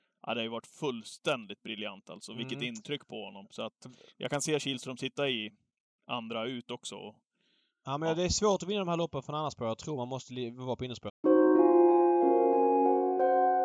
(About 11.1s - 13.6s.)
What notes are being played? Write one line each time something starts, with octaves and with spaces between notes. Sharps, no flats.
C4 D#4 F#4 C5
F4 C5 F5 G#5
F4 C5 F5 G#5
C#4 F#4 A#4 F5 G#5
C#4 F#4 A#4 F5 G#5
F#4 C5 F#5
F#4 C5 F#5